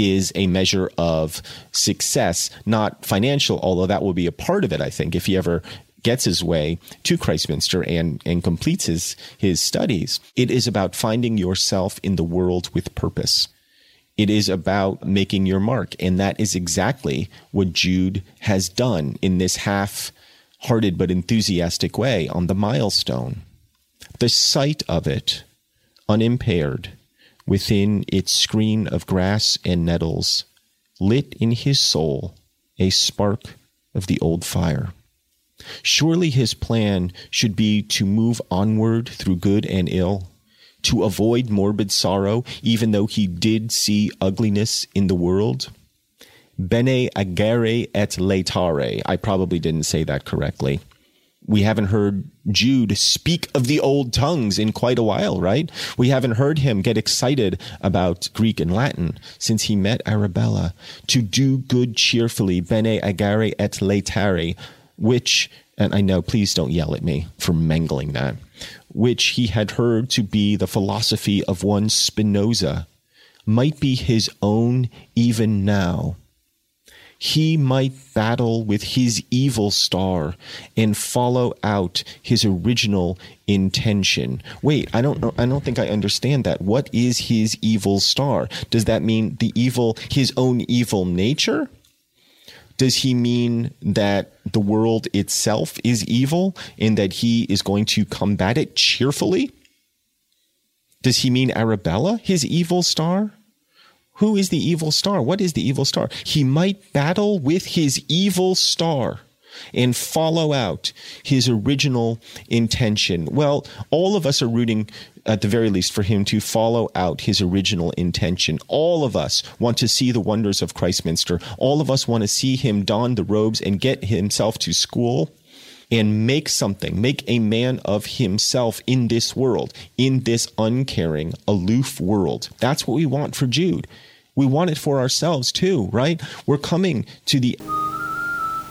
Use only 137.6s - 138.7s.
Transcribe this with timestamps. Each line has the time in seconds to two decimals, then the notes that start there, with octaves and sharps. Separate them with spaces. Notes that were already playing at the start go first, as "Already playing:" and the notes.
Already playing: F2 C3 D#3 G#3
137.68 D#6
137.91 E6
137.99 F6
138.07 E6
138.15 F6
138.38 E6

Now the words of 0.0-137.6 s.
is a measure of success, not financial, although that will be a part of it, I think, if he ever gets his way to Christminster and, and completes his, his studies. It is about finding yourself in the world with purpose. It is about making your mark. And that is exactly what Jude has done in this half hearted but enthusiastic way on the milestone. The sight of it, unimpaired, within its screen of grass and nettles, lit in his soul a spark of the old fire. Surely his plan should be to move onward through good and ill, to avoid morbid sorrow, even though he did see ugliness in the world. Bene agere et laetare. I probably didn't say that correctly. We haven't heard Jude speak of the old tongues in quite a while, right? We haven't heard him get excited about Greek and Latin since he met Arabella. To do good cheerfully, bene agere et laetare which, and I know, please don't yell at me for mangling that, which he had heard to be the philosophy of one Spinoza, might be his own even now. He might battle with his evil star and follow out his original intention. Wait, I don't know. I don't think I understand that. What is his evil star? Does that mean the evil, his own evil nature? Does he mean that the world itself is evil and that he is going to combat it cheerfully? Does he mean Arabella, his evil star? Who is the evil star? What is the evil star? He might battle with his evil star and follow out his original intention. Well, all of us are rooting at the very least for him to follow out his original intention. All of us want to see the wonders of Christminster. All of us want to see him don the robes and get himself to school and make something, make a man of himself in this world, in this uncaring, aloof world. That's what we want for Jude. We want it for ourselves too, right? We're coming to the